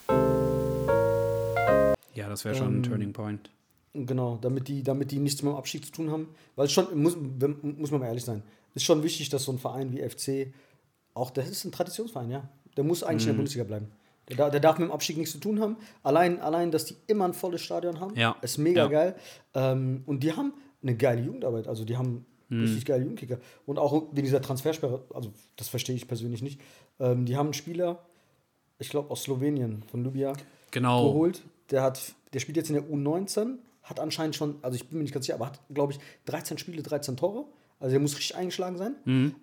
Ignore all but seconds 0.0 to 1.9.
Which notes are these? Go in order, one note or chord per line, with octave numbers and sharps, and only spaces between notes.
C#2 C3 D#3 A4 C5
A1 A2 A#4 C#5
F5
C#2 C#3 C5 D#5